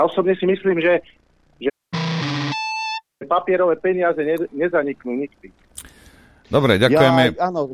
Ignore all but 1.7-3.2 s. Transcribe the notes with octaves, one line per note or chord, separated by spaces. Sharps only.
E3 A#4
C#3 D4
A5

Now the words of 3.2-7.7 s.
papierové peniaze ne, nezaniknú nikdy. Dobre, ďakujeme. Ja, áno,